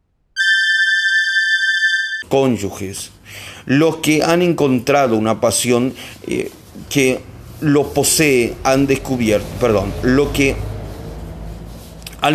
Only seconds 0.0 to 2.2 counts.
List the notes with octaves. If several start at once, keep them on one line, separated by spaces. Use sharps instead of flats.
G6 A6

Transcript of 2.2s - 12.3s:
cónyuges los que han encontrado una pasión eh, que lo posee, han descubierto, perdón, lo que han